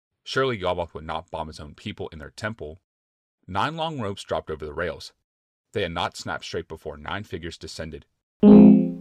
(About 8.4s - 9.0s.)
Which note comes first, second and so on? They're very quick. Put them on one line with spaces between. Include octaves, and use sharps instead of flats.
G#3 C4 F3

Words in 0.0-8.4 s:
Surely Yawgmoth would not bomb his own people in their temple. Nine long ropes dropped over the rails. They had not snapped straight before nine figures descended.